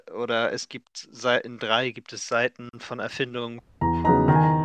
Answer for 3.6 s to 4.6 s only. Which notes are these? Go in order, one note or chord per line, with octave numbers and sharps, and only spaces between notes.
E2 A#5
C#3 F#3 B3 D#4 A#5
D#3 A#5
G#5
A#5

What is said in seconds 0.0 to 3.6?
oder es gibt Seiten 3 gibt es Seiten von Erfindungen